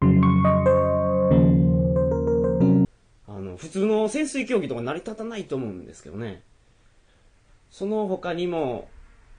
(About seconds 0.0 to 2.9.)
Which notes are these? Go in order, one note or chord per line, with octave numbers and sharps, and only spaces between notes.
F2 C#3 F#3 C6
C#6
D#5
C5
D#2 C#3 F3 A#3
C5
A#4
A#4
C5
C3 F#3 C#4 A#4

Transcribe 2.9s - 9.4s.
あの、普通の潜水競技とか成り立たないと思うんですけどね。その他にも、